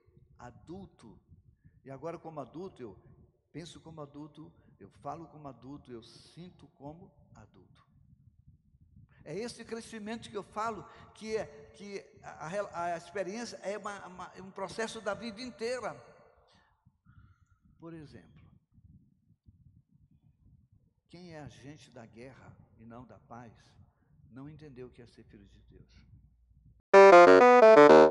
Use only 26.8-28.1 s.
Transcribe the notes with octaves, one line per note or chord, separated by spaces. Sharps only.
G3
F3
F#2
B3
A3
D3
D#2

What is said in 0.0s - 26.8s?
adulto. E agora, como adulto, eu penso como adulto, eu falo como adulto, eu sinto como adulto. É esse crescimento que eu falo, que, é, que a, a experiência é uma, uma, é um processo da vida inteira. Por exemplo, quem é agente da guerra e não da paz, não entendeu o que é ser filho de Deus.